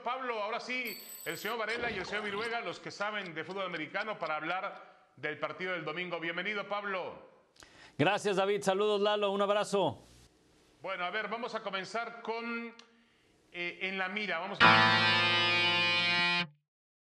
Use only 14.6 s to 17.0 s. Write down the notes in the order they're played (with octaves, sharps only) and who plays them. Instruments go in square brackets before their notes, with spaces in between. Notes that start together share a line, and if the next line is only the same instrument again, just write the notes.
[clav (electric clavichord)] A2 E3 A#3 [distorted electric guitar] F3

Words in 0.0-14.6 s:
Pablo. Ahora sí, el señor Varela y el señor Viruega, los que saben de fútbol americano, para hablar del partido del domingo. Bienvenido, Pablo. Gracias, David. Saludos, Lalo. Un abrazo. Bueno, a ver, vamos a comenzar con eh, en la mira. Vamos